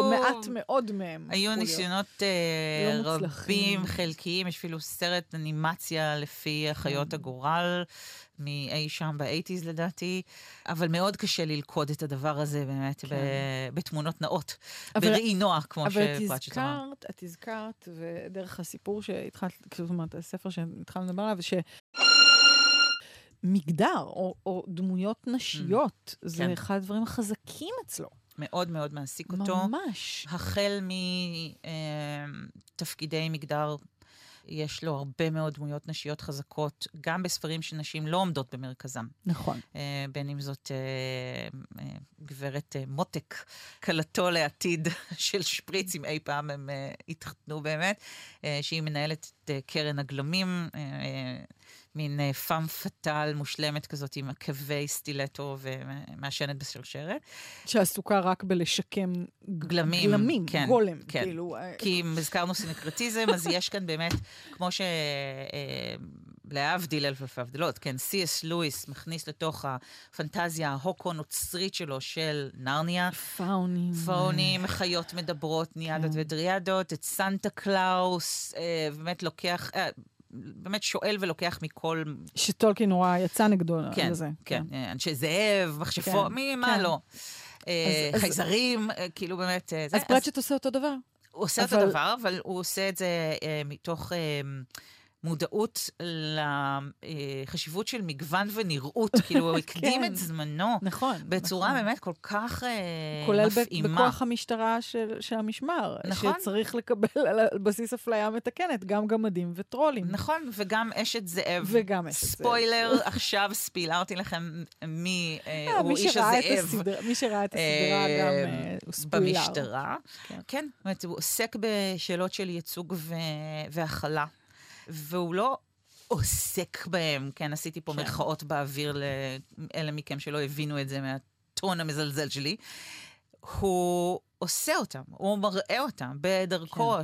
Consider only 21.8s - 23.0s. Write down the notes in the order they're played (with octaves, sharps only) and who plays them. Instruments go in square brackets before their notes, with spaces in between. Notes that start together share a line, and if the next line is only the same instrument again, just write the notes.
[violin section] F6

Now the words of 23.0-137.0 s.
שמגדר או, או דמויות נשיות, mm, זה כן. אחד הדברים החזקים אצלו. מאוד מאוד מעסיק אותו. ממש. החל מתפקידי אה, מגדר יש לו הרבה מאוד דמויות נשיות חזקות, גם בספרים שנשים לא עומדות במרכזם. נכון. Uh, בין אם זאת uh, uh, גברת מותק, כלתו לעתיד של שפריץ, אם אי פעם הם התחתנו באמת, שהיא מנהלת את קרן הגלמים. מין אה, פאם פאטל מושלמת כזאת עם עקבי סטילטו ומעשנת בשרשרת. שעסוקה רק בלשקם גלמים, גלמים כן, גולם, כן. כאילו. אה, כי אם הזכרנו סינקרטיזם, אז יש כאן באמת, כמו ש... אה, להבדיל אלף אלפי הבדלות, כן, סי.אס לואיס מכניס לתוך הפנטזיה ההוקו-נוצרית שלו של נרניה. פאונים. פאונים, חיות מדברות, נאיאדות כן. ודריאדות, את סנטה קלאוס, באמת לוקח, באמת שואל ולוקח מכל... שטולקין נורא יצא נגדו כן, לזה. כן, כן, אנשי זאב, מכשפות, כן, מי, מה כן. לא. אה, אז, חייזרים, אז, אה, כאילו באמת... אה, אז פרצ'ט עושה אותו דבר. הוא עושה אבל... אותו דבר, אבל הוא עושה את זה מתוך... מודעות לחשיבות של מגוון ונראות, כאילו הוא הקדים כן. את זמנו. נכון. בצורה נכון. באמת כל כך uh, כולל מפעימה. כולל בכוח המשטרה של, של המשמר. נכון. שצריך לקבל על בסיס אפליה מתקנת גם גמדים וטרולים. נכון, וגם אשת זאב. וגם אשת זאב. ספוילר, עכשיו ספילרתי לכם מי uh, הוא איש הזאב. מי שראה את הסדרה גם uh, הוא ספוילר. במשטרה. כן. כן, זאת אומרת, הוא עוסק בשאלות של ייצוג והכלה. והוא לא עוסק בהם, כן, עשיתי פה כן. מרכאות באוויר לאלה מכם שלא הבינו את זה מהטון המזלזל שלי. הוא עושה אותם, הוא מראה אותם בדרכו, כן.